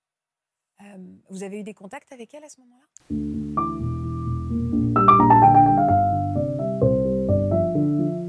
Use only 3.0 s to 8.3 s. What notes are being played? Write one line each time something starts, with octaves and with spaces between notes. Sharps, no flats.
D2
D2
E3 D6
E1
E3
E1
A#2
A#1
G3 E6
D6
A#1 A#5
A5
D3 G5
G5
G3 G5
F5
G1 F5
D3
C3 D5
G3 E5
C2 C5
G3
G1 D5
F3 E5
D3
F3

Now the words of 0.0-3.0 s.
Euh, vous avez eu des contacts avec elle à ce moment-là?